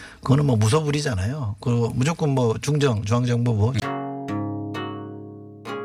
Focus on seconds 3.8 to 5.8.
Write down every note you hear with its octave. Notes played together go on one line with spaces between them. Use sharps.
C#3 F#3 A#3 F#4
G#2
F#3 A#3 F#4
A#2 G#3 C#4 G#4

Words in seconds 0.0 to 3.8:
그거는 뭐 무소불이잖아요. 그 무조건 뭐 중정, 중앙정보부, 네.